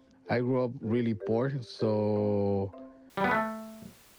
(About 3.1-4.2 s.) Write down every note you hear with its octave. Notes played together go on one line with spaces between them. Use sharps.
G3
B3
A3